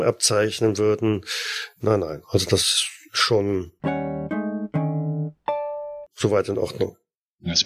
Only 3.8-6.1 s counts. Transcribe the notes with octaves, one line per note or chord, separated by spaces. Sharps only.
D#2 G3 C#4 C#5 F#5
G#3 A3 D#4
D3 D#3 C#4
D5 A5